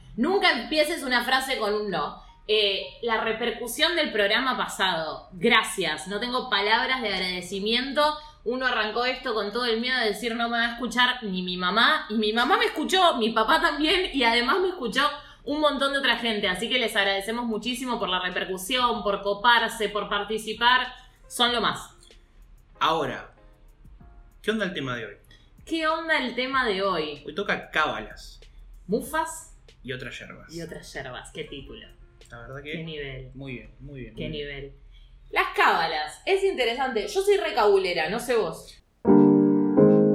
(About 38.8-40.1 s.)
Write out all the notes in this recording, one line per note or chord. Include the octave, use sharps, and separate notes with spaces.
D3 G3 A#3
D#3 G#3 C4